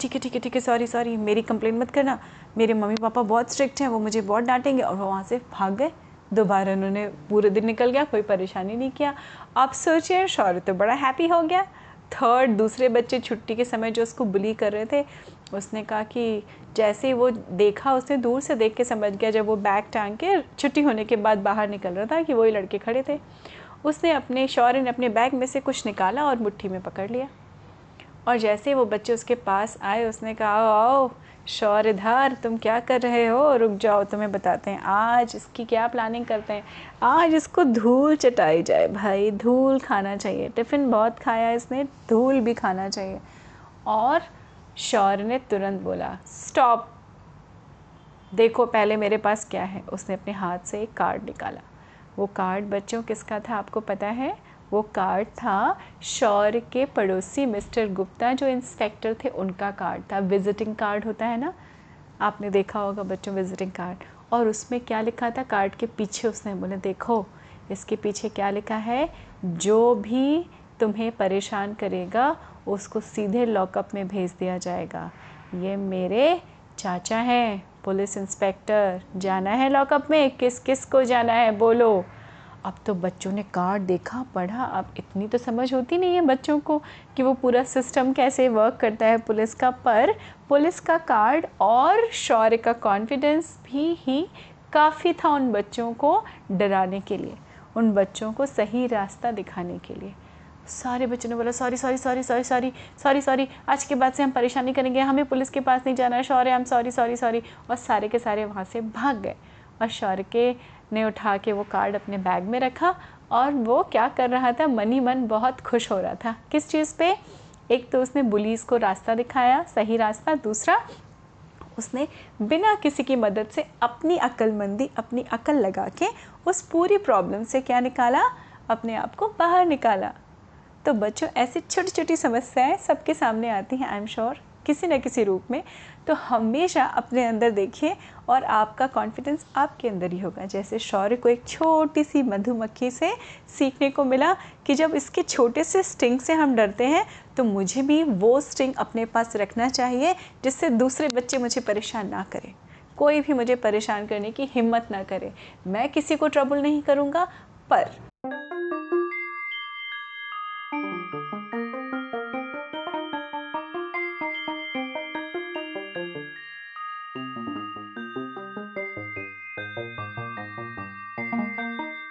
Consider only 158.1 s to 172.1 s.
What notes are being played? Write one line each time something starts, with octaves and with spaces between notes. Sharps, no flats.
C4
D4 G#6
F4
D#4 D6
F4
C7
G7
G#6
D#6
D4 D7
G3
F3
D3 D#6
G#3
A#3 A#6
C4
C4 F6
A#3
C4 D7
D4
D#4 G7
F4
D#4
D4 G#6
D4
D#4 D6
F4
F4 C7
D#4
G7
D#4
C4 D7
D#4
D#4 G#6
F4
D#4 F7
G3
F3 G#6
D3
A#6
D#6
C3 F7
A#2
G2
G#2 D#6
G#2
A#2 G6
C3
G3 D#6
G#3
G3 C7
G#2
G2 D#7
G#2 G6
A#2
G#2 D6
A#2
G#2 A#6
A#2
G2 D6
A#2 C7
A#3
G#3
A#3 G6
D#4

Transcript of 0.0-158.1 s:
ठीक है ठीक है ठीक है सॉरी सॉरी मेरी कंप्लेन मत करना। मेरे मम्मी पापा बहुत स्ट्रिक्ट हैं, वो मुझे बहुत डांटेंगे। और वो वहाँ से भाग गए। दोबारा उन्होंने पूरे दिन निकल गया, कोई परेशानी नहीं किया। आप सोचिए शौर्य तो बड़ा हैप्पी हो गया। थर्ड दूसरे बच्चे छुट्टी के समय जो उसको बुली कर रहे थे, उसने कहा कि जैसे ही वो देखा, उसने दूर से देख के समझ गया, जब वो बैग टांग के छुट्टी होने के बाद बाहर निकल रहा था कि वही लड़के खड़े थे। उसने अपने शौर्य ने अपने बैग में से कुछ निकाला और मुट्ठी में पकड़ लिया। और जैसे वो बच्चे उसके पास आए, उसने कहा, आओ आओ शौर्यधार, तुम क्या कर रहे हो? रुक जाओ, तुम्हें बताते हैं। आज इसकी क्या प्लानिंग करते हैं? आज इसको धूल चटाई जाए भाई, धूल खाना चाहिए। टिफ़िन बहुत खाया इसने, धूल भी खाना चाहिए। और शौर्य ने तुरंत बोला स्टॉप देखो, पहले मेरे पास क्या है? उसने अपने हाथ से एक कार्ड निकाला। वो कार्ड बच्चों किसका था आपको पता है? वो कार्ड था शौर के पड़ोसी मिस्टर गुप्ता, जो इंस्पेक्टर थे, उनका कार्ड था। विजिटिंग कार्ड होता है ना? आपने देखा होगा बच्चों विजिटिंग कार्ड और उसमें क्या लिखा था? कार्ड के पीछे उसने बोले, देखो, इसके पीछे क्या लिखा है? जो भी तुम्हें परेशान करेगा, उसको सीधे लॉकअप में भेज दिया जाएगा। ये मेरे चाचा हैं। पुलिस इंस्पेक्टर, जाना है लॉकअप में? किस किस को जाना है? बोलो। अब तो बच्चों ने कार्ड देखा, पढ़ा। अब इतनी तो समझ होती नहीं है बच्चों को कि वो पूरा सिस्टम कैसे वर्क करता है पुलिस का। पर पुलिस का कार्ड और शौर्य का कॉन्फिडेंस भी ही काफ़ी था उन बच्चों को डराने के लिए, उन बच्चों को सही रास्ता दिखाने के लिए। सारे बच्चों ने बोला sorry sorry sorry sorry sorry sorry sorry आज के बाद से हम परेशानी करेंगे। हमें पुलिस के पास नहीं जाना है। शौर्य हम सॉरी सॉरी सॉरी और सारे के सारे वहाँ से भाग गए। और शौर्य के ने उठा के वो कार्ड अपने बैग में रखा और वो क्या कर रहा था? मनी मन बहुत खुश हो रहा था। किस चीज़ पे? एक तो उसने पुलिस को रास्ता दिखाया, सही रास्ता। दूसरा, उसने बिना किसी की मदद से अपनी अक्लमंदी, अपनी अकल लगा के उस पूरी प्रॉब्लम से क्या निकाला? अपने आप को बाहर निकाला। तो बच्चों, ऐसी छोटी छोटी समस्याएँ सबके सामने आती हैं आई एम श्योर किसी न किसी रूप में। तो हमेशा अपने अंदर देखिए और आपका कॉन्फिडेंस आपके अंदर ही होगा। जैसे शौर्य को एक छोटी सी मधुमक्खी से सीखने को मिला कि जब इसके छोटे से स्टिंग से हम डरते हैं तो मुझे भी वो स्टिंग अपने पास रखना चाहिए, जिससे दूसरे बच्चे मुझे परेशान ना करें। कोई भी मुझे परेशान करने की हिम्मत ना करे। मैं किसी को ट्रबल नहीं करूँगा, पर